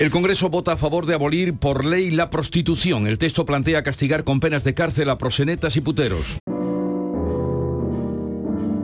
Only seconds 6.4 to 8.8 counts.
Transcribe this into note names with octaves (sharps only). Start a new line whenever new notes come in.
F#3 B3 D4 F4
E2 C3 F3 G#3 B3
E3 G3 A#3 D#4
G2 E3 A3 D4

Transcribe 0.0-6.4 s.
El Congreso vota a favor de abolir por ley la prostitución. El texto plantea castigar con penas de cárcel a prosenetas y puteros.